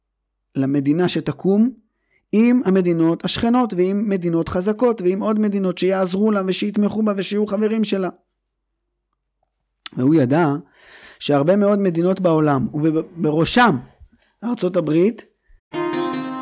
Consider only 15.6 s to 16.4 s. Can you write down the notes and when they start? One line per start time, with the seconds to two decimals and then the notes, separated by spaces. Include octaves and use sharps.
15.73 D#4 F4
15.93 C4
16.13 C4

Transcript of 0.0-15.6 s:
למדינה שתקום עם המדינות השכנות ועם מדינות חזקות ועם עוד מדינות שיעזרו לה ושיתמכו בה ושיהיו חברים שלה. והוא ידע שהרבה מאוד מדינות בעולם ובראשם ארצות הברית